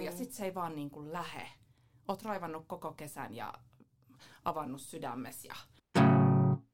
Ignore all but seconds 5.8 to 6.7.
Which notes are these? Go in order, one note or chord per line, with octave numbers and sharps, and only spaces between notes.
A2 C#3 F#3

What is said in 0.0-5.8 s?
ja sit se ei vaan niin kuin lähe. Oot raivannut koko kesän ja avannut sydämes ja